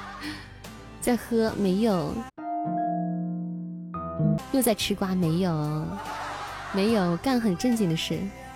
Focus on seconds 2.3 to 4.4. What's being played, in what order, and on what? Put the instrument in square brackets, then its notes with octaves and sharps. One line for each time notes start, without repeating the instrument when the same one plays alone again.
[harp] D#4 F5 A5
F3 A3 A#3
G#6
[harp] E2 [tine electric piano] D#6
[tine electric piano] D#3 G#3